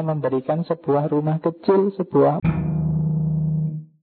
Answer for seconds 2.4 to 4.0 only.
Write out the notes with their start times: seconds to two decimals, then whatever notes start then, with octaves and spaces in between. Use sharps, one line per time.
2.44 D#3 F3 F#3 A#3